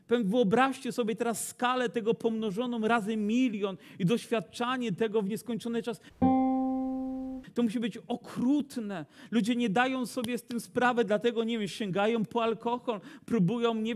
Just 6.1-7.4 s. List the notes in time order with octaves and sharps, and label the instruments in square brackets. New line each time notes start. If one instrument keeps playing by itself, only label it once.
[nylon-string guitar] C4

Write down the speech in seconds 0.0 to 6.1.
Wyobraźcie sobie teraz skalę tego pomnożoną razy milion i doświadczanie tego w nieskończony czas.